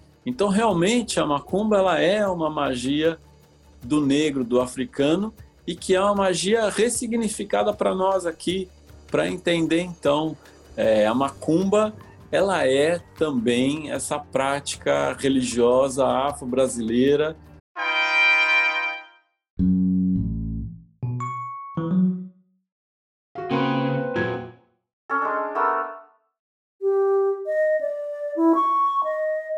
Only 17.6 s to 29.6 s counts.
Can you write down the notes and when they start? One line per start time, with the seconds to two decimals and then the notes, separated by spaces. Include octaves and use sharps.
17.78 D#4 F4 B4 G5
19.59 F#2
20.16 A1
21.03 B2
21.20 C#6
21.77 E3
21.91 F#3
23.35 F#4 F5
23.51 C#3 A#3 C4 B4
24.16 F#2 A#2 F#3 G#6
25.10 C#4 A4
25.22 G#3 D4
25.55 A3 B3 A#4 E6
26.81 G4
27.46 D#5
27.81 D5
28.36 E4
28.55 C#6
29.04 D#5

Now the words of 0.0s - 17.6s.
Então, realmente, a macumba ela é uma magia do negro, do africano, e que é uma magia ressignificada para nós aqui, para entender, então, é, a macumba ela é também essa prática religiosa afro-brasileira